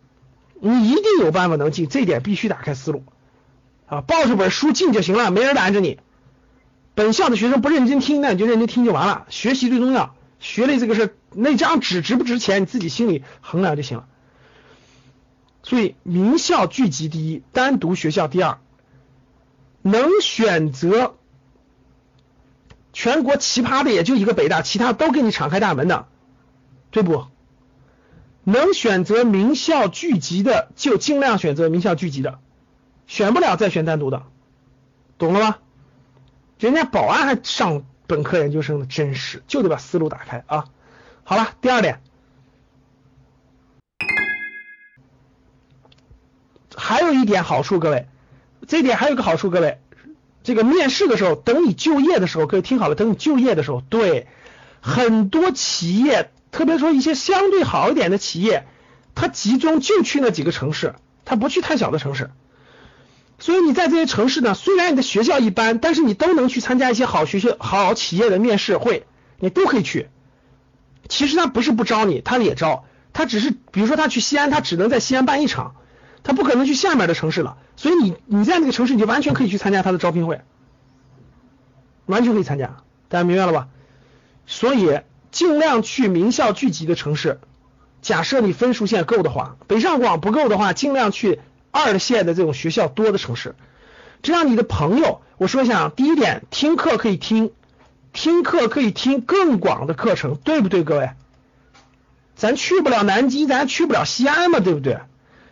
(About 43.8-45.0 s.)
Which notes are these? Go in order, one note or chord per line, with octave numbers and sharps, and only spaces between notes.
D#7
C7
G#6